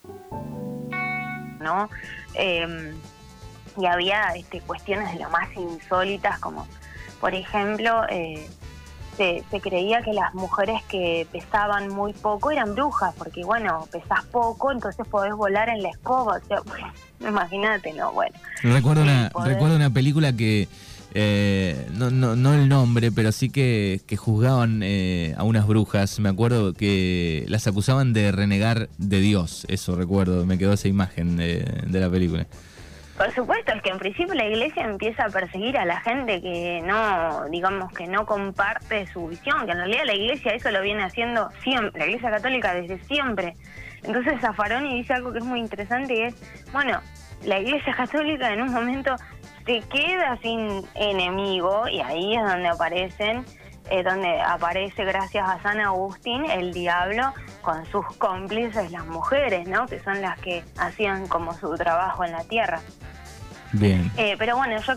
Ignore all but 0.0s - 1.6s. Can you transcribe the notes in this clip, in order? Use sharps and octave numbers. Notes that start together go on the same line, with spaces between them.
F#4 G4
D2 B2 C5 D5 A5
G3 B3
F#4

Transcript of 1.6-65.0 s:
¿no? Em, y había este, cuestiones de lo más insólitas, como, por ejemplo, eh, se, creía que las mujeres que pesaban muy poco eran brujas, porque, bueno, pesas poco, entonces podés volar en la escoba. O sea, imagínate, ¿no? Bueno. Recuerdo, una, recuerdo una película que eh, no, no, no el nombre, pero sí que, juzgaban eh, a unas brujas. Me acuerdo que las acusaban de renegar de Dios. Eso recuerdo, me quedó esa imagen de, la película. Por supuesto, es que en principio la iglesia empieza a perseguir a la gente que no, digamos, que no comparte su visión, que en realidad la iglesia eso lo viene haciendo siempre, la iglesia católica desde siempre. Entonces Zafaroni dice algo que es muy interesante y es, bueno, la iglesia católica en un momento te queda sin enemigo y ahí es donde aparecen, eh, donde aparece gracias a San Agustín el diablo con sus cómplices las mujeres, ¿no? Que son las que hacían como su trabajo en la tierra. Bien. Eh, pero bueno, yo